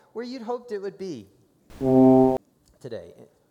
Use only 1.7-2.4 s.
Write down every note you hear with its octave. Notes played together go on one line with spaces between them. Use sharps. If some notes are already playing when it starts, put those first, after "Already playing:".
C3